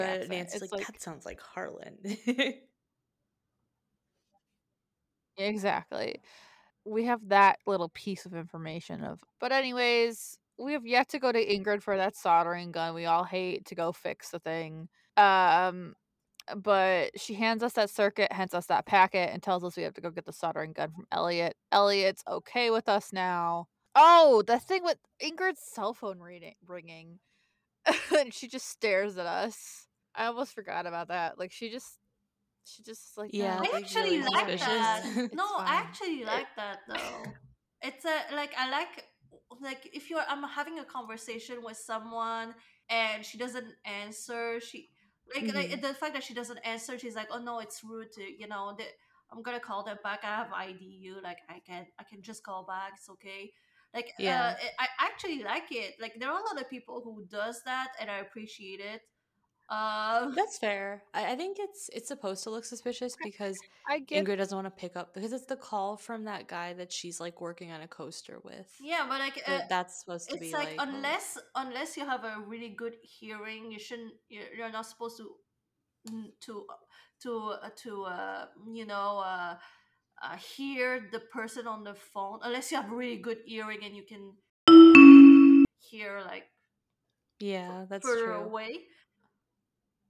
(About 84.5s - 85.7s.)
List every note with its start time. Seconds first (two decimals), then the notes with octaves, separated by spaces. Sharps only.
84.68 E4
84.95 C#4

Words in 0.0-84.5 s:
accent? Nancy's It's like, like- that sounds like Harlan. Exactly. We have that little piece of information of but anyways, we have yet to go to Ingrid for that soldering gun. We all hate to go fix the thing. Um but she hands us that circuit, hands us that packet, and tells us we have to go get the soldering gun from Elliot. Elliot's okay with us now. Oh, the thing with Ingrid's cell phone reading, ringing. and she just stares at us. I almost forgot about that. Like she just, she just like Yeah, I actually really like suspicious. that. It's no, I actually like that though. It's a like I like like if you're I'm having a conversation with someone and she doesn't answer, she like, like Mhm. the fact that she doesn't answer, she's like, oh no, it's rude to you know that I'm gonna call them back. I have ID you, like I can I can just call back. It's okay. Like Yeah. uh, I actually like it. Like there are a lot of people who does that, and I appreciate it. Uh, That's fair. I, I think it's it's supposed to look suspicious because I get Ingrid doesn't want to pick up because it's the call from that guy that she's like working on a coaster with. yeah, but like So uh, that's supposed to be like, like, oh, unless unless you have a really good hearing you shouldn't you're, you're not supposed to to to uh, to uh, you know uh, uh, hear the person on the phone unless you have really good hearing and you can